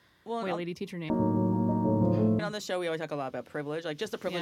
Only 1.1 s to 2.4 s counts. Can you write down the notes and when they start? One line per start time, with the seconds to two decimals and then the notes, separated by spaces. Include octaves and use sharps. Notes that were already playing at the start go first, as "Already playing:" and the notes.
Already playing: F#3 A#3 D#4
1.19 A2
1.35 F#3
1.52 A#3
1.69 D#4
1.84 A2
2.01 F3
2.17 A3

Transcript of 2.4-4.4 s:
And on the show, we always talk a lot about privilege, like just the privilege